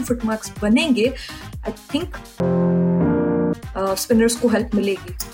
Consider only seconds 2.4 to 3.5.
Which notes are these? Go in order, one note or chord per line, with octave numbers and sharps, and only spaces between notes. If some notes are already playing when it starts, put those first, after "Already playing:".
Already playing: F2 C3 F3 C4
F2 D3 F3 A#3 D4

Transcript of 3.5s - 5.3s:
स्पिनर्स को हेल्प मिलेगी।